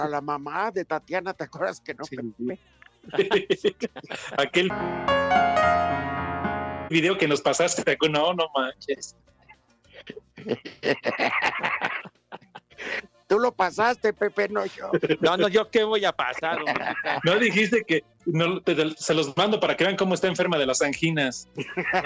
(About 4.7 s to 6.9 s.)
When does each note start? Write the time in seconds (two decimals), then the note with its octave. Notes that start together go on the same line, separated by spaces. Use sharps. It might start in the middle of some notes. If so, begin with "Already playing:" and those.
Already playing: C2 C3 G#3
4.80 F3
5.08 F2 C#5
5.31 F#5
5.35 G#3 F5
5.56 D#5
5.63 F2 F5
5.90 C#3
6.17 F2
6.44 G#3